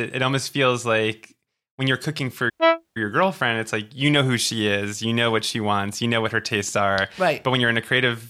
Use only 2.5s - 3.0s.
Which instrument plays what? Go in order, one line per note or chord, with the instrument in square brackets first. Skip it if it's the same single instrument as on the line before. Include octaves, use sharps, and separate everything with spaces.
[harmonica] E4